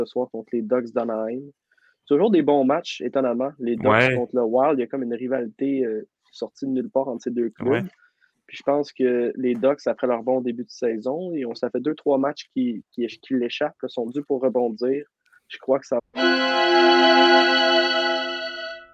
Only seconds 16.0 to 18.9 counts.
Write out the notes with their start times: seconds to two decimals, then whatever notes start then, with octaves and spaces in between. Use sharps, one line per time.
16.18 C4 F4 E5 G#5 F#6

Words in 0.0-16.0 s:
soir contre les Ducks d'Anaheim. Toujours des bons matchs, étonnamment. Les Ducks Ouais. contre le Wild, il y a comme une rivalité euh, sortie de nulle part entre ces deux clubs. Ouais. Puis je pense que les Ducks, après leur bon début de saison, et on, ça fait deux, trois matchs qui, qui, qui l'échappent, sont dus pour rebondir. Je crois que ça